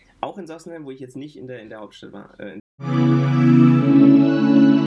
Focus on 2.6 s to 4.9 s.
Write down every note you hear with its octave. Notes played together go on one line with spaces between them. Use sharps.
C#3 E3 B3 E4 D6
E6
D3 A3 C#4 E4
F#6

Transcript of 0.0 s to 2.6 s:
Auch in Sossenheim, wo ich jetzt nicht in der, in der Hauptstadt war, äh, in,